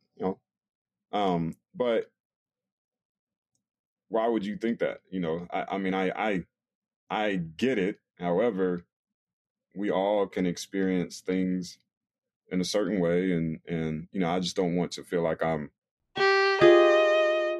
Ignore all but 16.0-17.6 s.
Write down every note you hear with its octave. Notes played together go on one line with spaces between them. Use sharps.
G4 C#6
F4 G4 G#4 D#5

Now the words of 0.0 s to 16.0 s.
you know? Um but why would you think that? You know I, I mean I I I get it. However we all can experience things in a certain way and and you know i just don't want to feel like i'm